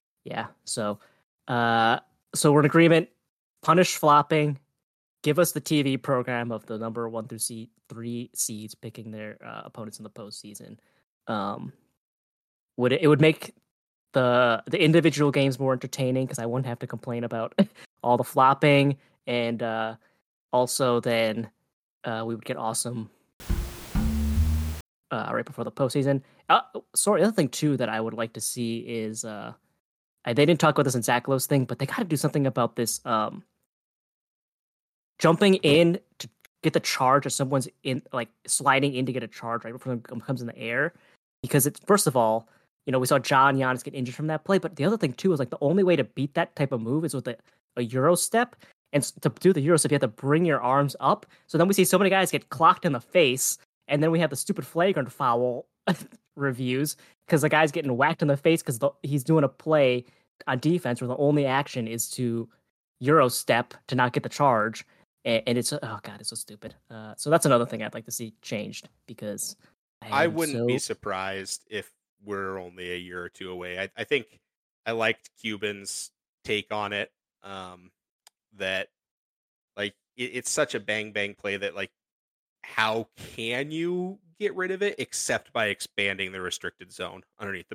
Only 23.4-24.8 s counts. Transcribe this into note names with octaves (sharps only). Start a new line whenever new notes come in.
F4
D2
D#2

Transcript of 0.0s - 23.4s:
Yeah. So uh so we're in agreement. Punish flopping. Give us the TV program of the number one through seed three seeds picking their uh, opponents in the postseason. Um would it, it would make the the individual games more entertaining because I wouldn't have to complain about all the flopping and uh also then uh we would get awesome